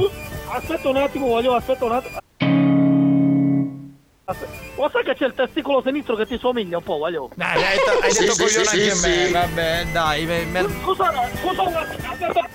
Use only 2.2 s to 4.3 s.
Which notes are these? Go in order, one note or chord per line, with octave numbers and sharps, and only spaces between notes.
C#3 F3 A3 C#4 D#4 D#5